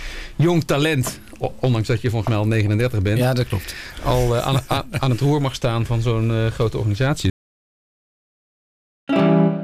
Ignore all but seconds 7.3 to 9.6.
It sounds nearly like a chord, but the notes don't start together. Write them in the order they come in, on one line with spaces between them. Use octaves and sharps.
C#4 E4 G3 E3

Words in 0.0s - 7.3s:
jong talent, ondanks dat je volgens mij al 39 bent, Ja, dat klopt. al eh, aan, aan, aan het roer mag staan van zo'n eh, grote organisatie.